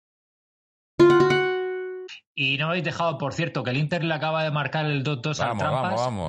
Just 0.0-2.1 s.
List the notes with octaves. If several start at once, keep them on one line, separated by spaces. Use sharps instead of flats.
F4
F#5
F#4
F#5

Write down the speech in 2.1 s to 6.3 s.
Y no me habéis dejado, por cierto, que el Inter le acaba de marcar el 2-2 al Trampas. vamos, vamos.